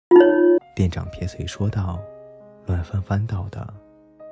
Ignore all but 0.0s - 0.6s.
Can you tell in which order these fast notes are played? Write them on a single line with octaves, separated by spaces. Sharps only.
F4 D#4 C#5